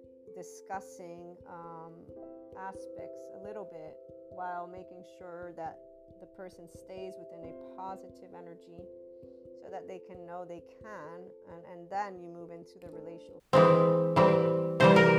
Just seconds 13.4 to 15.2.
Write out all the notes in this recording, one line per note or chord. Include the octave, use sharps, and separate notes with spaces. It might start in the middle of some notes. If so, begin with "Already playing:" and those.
E3 G#3 C4
E3 G3 C4
C3 E3 G3 C5
A#4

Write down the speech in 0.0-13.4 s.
discussing um, aspects a little bit while making sure that the person stays within a positive energy so that they can know they can and, and then you move into the relational